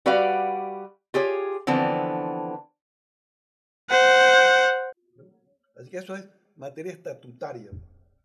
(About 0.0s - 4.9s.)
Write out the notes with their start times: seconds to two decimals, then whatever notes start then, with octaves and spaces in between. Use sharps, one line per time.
0.06 G3 F#4 B4 D5 F5 F#5
1.14 F4 G4 G#4 C#5
1.67 D3 E3 F3 B3 C4
3.90 C5 F#5